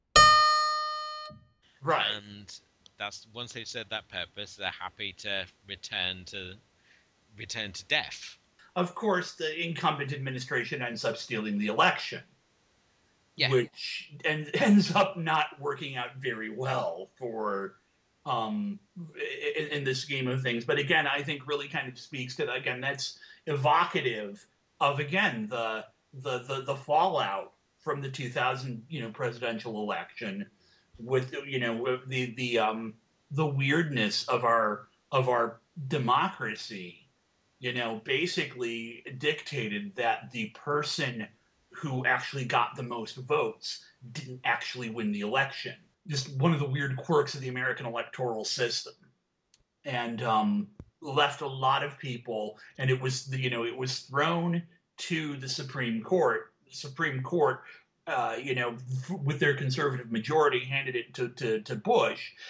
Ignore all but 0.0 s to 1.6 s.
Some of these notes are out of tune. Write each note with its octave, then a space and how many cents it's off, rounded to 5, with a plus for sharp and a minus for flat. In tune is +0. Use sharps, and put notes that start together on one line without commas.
D#5 -35